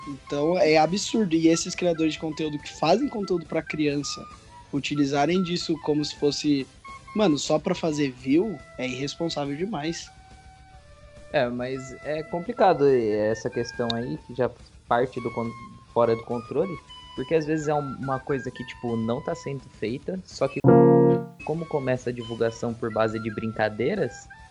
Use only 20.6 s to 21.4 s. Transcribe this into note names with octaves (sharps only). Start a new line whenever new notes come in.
C#3 F3 A#3